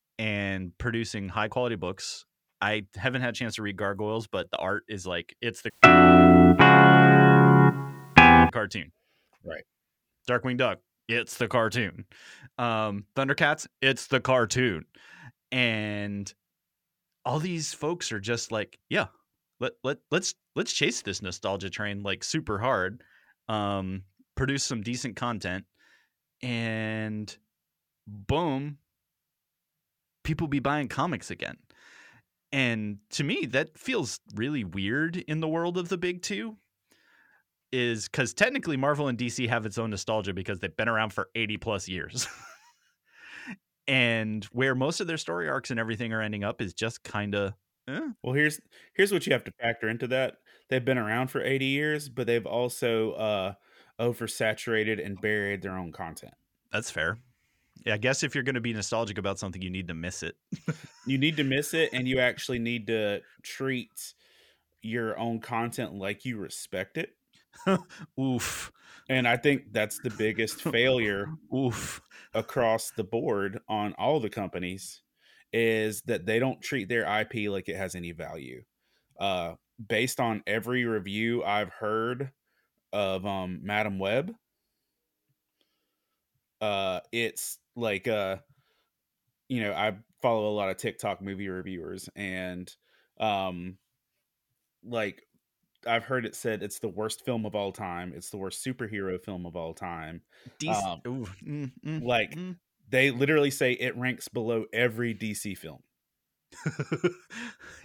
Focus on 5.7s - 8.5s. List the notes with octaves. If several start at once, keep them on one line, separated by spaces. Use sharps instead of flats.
F2 G3 D4 F#4 E5
C#3 F3 G#3 F#4
E2 B3 C4 G4 G#5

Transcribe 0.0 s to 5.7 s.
and producing high quality books. I haven't had a chance to read Gargoyles, but the art is like it's the